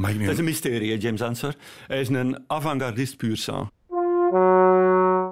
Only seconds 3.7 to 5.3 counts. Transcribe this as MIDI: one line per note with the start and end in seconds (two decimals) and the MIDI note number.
3.92 4.29 65
4.30 5.28 54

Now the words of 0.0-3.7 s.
Dat is een mysterie, hè, James Ensor. Hij is een avant-gardist puur sang.